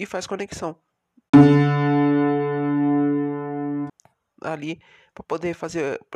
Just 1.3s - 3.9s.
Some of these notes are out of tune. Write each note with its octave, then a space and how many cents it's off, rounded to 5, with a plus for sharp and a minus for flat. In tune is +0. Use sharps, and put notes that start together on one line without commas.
D3 -30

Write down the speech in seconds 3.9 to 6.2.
ali para poder fazer,